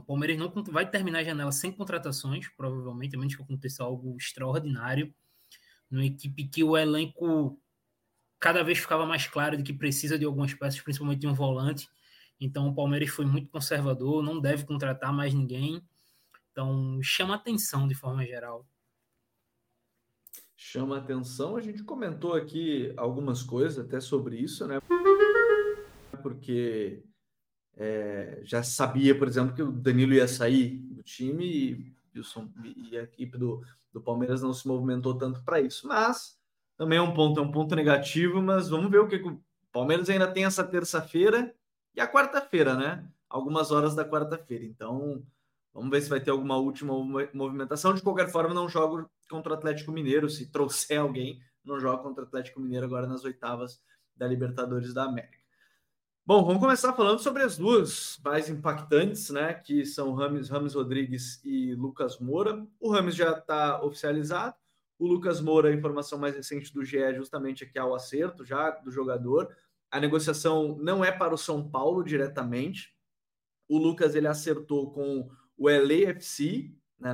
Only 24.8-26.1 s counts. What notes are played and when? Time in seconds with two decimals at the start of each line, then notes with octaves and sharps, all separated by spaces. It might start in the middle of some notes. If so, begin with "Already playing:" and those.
24.90 F4
25.05 G4
25.19 G#4
25.34 A#4
25.49 G#4